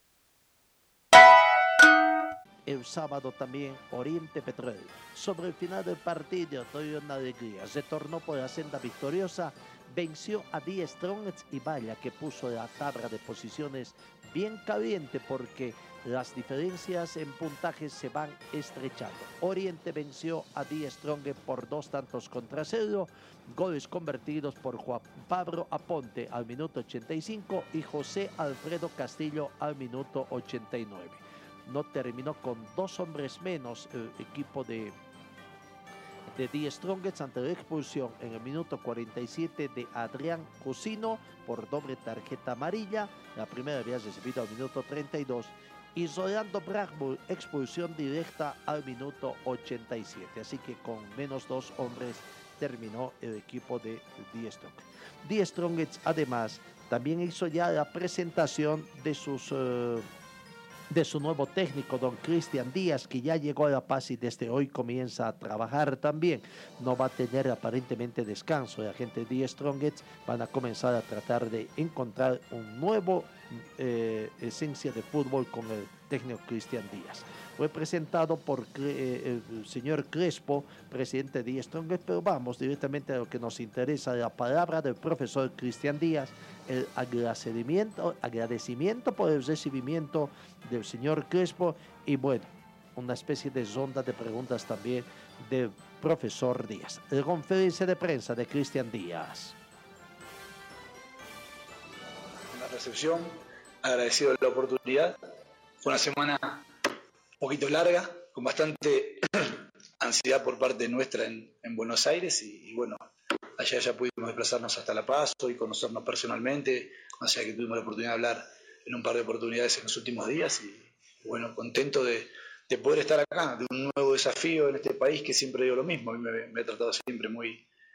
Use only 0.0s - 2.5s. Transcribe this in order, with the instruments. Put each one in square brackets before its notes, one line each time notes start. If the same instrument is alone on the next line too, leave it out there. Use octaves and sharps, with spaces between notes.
[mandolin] D#5 G#5 B5 [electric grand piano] E5 F#5
[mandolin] D#4 F#6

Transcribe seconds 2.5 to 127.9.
el sábado también Oriente Petróleo. Sobre el final del partido, doy una alegría. Se tornó por la senda victoriosa, venció a Die Strongets y vaya que puso la tabla de posiciones bien caliente porque las diferencias en puntajes se van estrechando. Oriente venció a Die Strongets por dos tantos contra cero, goles convertidos por Juan Pablo Aponte al minuto 85 y José Alfredo Castillo al minuto 89 no terminó con dos hombres menos el equipo de, de Die Strongets ante la expulsión en el minuto 47 de Adrián Cusino por doble tarjeta amarilla. La primera había recibido al minuto 32 y Rolando Bragbull expulsión directa al minuto 87. Así que con menos dos hombres terminó el equipo de Die Strongets. Die Strongets además también hizo ya la presentación de sus... Eh, de su nuevo técnico, don Cristian Díaz, que ya llegó a La Paz y desde hoy comienza a trabajar también. No va a tener aparentemente descanso. La gente de Strongets van a comenzar a tratar de encontrar un nuevo eh, esencia de fútbol con el técnico Cristian Díaz. Fue presentado por eh, el señor Crespo, presidente de Strongets, pero vamos directamente a lo que nos interesa, la palabra del profesor Cristian Díaz, el agradecimiento, agradecimiento por el recibimiento del señor Crespo y bueno, una especie de ronda de preguntas también del profesor Díaz. La conferencia de prensa de Cristian Díaz. Recepción, agradecido de la oportunidad. Fue una semana un poquito larga, con bastante ansiedad por parte nuestra en, Buenos Aires y bueno, Allá ya pudimos desplazarnos hasta La Paz y conocernos personalmente, o sea que tuvimos la oportunidad de hablar en un par de oportunidades en los últimos días y bueno, contento de, poder estar acá, de un nuevo desafío en este país que siempre digo lo mismo, a mí me, ha tratado siempre muy,